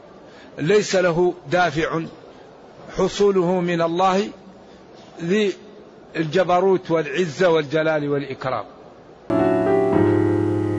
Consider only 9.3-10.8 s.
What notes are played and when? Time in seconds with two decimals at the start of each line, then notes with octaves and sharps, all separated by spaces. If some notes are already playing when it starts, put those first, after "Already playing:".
Already playing: A#2 F#3 C#4 D4 E4
9.39 F#4
9.66 G4
9.93 G#2 F3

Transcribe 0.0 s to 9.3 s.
ليس له دافع. حصوله من الله ذي الجبروت والعزة والجلال والإكرام.